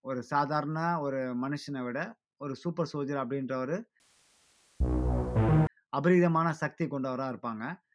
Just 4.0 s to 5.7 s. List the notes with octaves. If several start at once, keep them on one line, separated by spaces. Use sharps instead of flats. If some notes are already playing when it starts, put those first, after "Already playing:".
B1
A2
D#3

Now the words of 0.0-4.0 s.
ஒரு சாதாரண ஒரு மனுஷனை விட ஒரு சூப்பர் சோல்ஜர் அப்படின்ற ஒரு